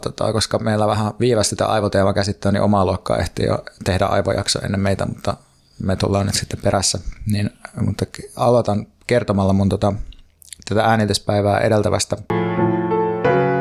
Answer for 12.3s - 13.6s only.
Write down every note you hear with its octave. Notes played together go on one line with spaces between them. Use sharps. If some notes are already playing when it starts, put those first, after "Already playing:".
Already playing: A2 F3 G#4 A4
A2 F3
A4
C#3 F#3 B4